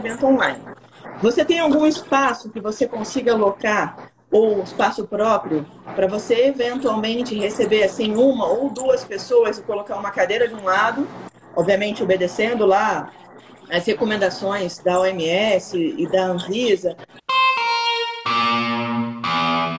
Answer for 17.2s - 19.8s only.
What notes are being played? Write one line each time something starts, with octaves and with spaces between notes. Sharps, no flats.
C5
A#4
A#2
E2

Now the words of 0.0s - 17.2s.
evento online. Você tem algum espaço que você consiga alocar ou espaço próprio para você eventualmente receber assim uma ou duas pessoas e colocar uma cadeira de um lado, obviamente obedecendo lá as recomendações da OMS e da Anvisa,